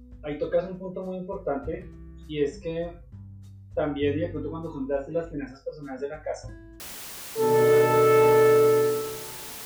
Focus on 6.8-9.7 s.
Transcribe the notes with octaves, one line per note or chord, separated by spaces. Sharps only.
B2 D#3 D4 A4